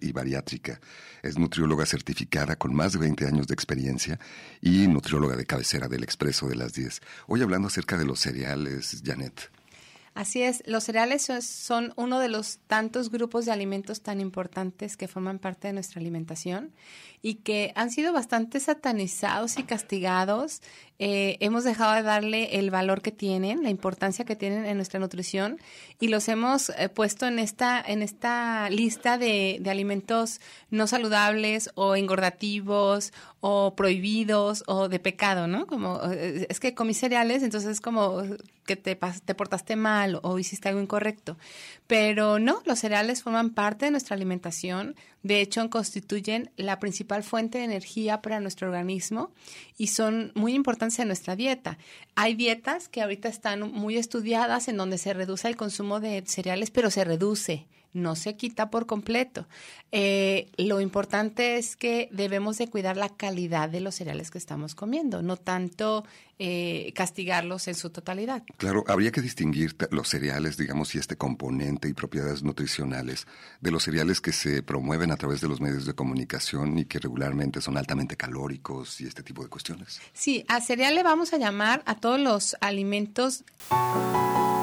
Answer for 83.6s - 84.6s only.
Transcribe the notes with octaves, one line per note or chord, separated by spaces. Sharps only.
B2 A5 C#6
F#3 A3 C#4
B2 G#5 B5
F#3 A3 C#4 G#5 B5